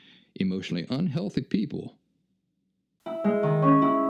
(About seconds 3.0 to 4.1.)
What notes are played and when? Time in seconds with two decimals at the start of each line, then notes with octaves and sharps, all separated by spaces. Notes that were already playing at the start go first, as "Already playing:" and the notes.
3.06 E4
3.24 G#3
3.43 D#3
3.62 C#4
3.82 E4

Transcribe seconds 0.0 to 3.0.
emotionally unhealthy people,